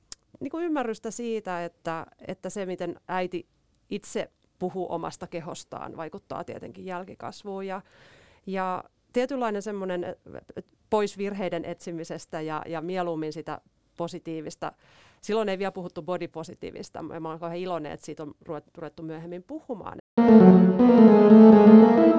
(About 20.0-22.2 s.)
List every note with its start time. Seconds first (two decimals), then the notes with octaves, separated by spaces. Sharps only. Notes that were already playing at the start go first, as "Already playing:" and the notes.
20.18 A#3
20.28 A3
20.40 F#3
20.79 B3
20.89 A#3
20.98 A3
21.08 G#3
21.30 A3
21.52 G#3
21.67 A3
21.82 A#3
21.98 E4